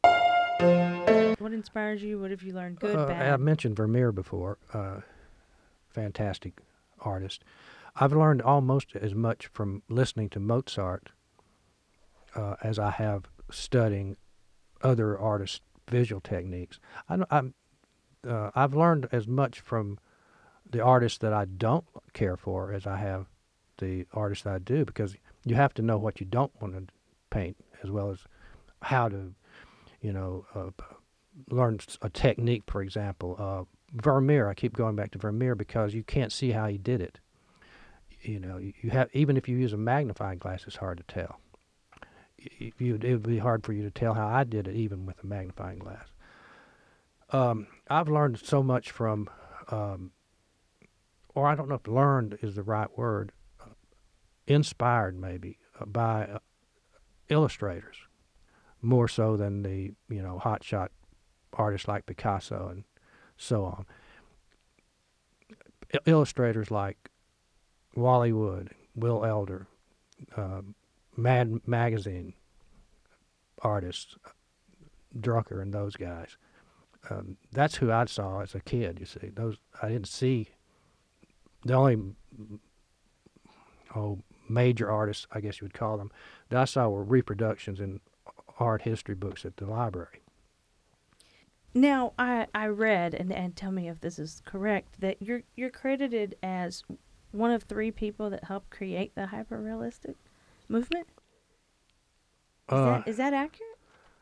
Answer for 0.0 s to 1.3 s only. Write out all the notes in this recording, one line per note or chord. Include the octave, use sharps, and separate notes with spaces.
F5
F3
A3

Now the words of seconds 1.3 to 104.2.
What inspires you? What have you learned? Good, Uh, bad. I've mentioned Vermeer before, uh, fantastic artist. I've learned almost as much from listening to Mozart uh, as I have studying other artists' visual techniques. I, I'm, uh, I've learned as much from the artists that I don't care for as I have the artists I do because you have to know what you don't want to paint as well as how to, you know, uh, p- learn s- a technique, for example. Uh, Vermeer, I keep going back to Vermeer because you can't see how he did it. You know, you, have even if you use a magnifying glass, it's hard to tell. It would be hard for you to tell how I did it, even with a magnifying glass. Um, I've learned so much from, um, or I don't know if "learned" is the right word. Uh, inspired, maybe, uh, by uh, illustrators, more so than the you know hotshot artists like Picasso and so on. I- illustrators like Wally Wood, Will Elder, um, Mad Magazine artists, Drucker, and those guys. Um, that's who I saw as a kid. You see, those I didn't see. The only oh major artists, I guess you would call them, that I saw were reproductions in art history books at the library. Now, I, I read and, and tell me if this is correct that you're you're credited as one of three people that helped create the hyperrealistic movement. Is, Uh, that, is that accurate?